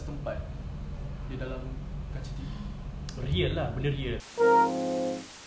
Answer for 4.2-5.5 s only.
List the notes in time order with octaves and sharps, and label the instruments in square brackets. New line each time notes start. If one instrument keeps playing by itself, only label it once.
[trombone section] G#2 F3 C4 A#4